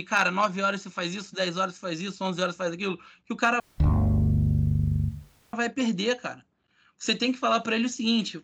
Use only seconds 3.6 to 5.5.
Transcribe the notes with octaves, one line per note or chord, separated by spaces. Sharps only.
G1 D2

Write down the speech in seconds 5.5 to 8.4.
vai perder, cara. Você tem que falar para ele o seguinte,